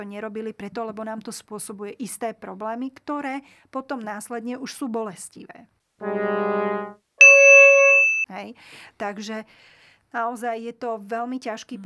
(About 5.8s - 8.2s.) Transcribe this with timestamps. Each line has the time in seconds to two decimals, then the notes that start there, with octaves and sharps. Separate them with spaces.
6.01 B1 G3 G#3
7.21 C#5 E7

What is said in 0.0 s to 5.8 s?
nerobili preto, lebo nám to spôsobuje isté problémy, ktoré potom následne už sú bolestivé.